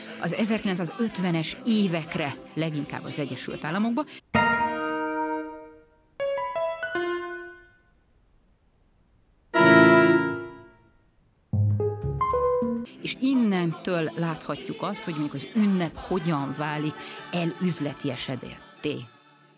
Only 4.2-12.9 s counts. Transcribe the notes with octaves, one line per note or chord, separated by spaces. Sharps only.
A#3 D#5 F5 A#5
D#4 A#4
C#5
B5
E5
F#6
F4
A2 C#3 E3 E4 F4 A#4
G#2
G#4
C#2
C6
B4
A#3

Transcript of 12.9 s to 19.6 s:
és innentől láthatjuk azt, hogy mondjuk az ünnep hogyan válik el üzleti esedélyté.